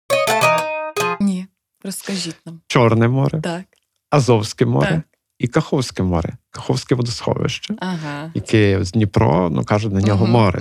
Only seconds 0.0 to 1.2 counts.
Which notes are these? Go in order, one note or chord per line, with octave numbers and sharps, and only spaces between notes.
C#5 D#5
A3 A4 F#5 A5
E3 D#4 A#4
D#4
F3 G#4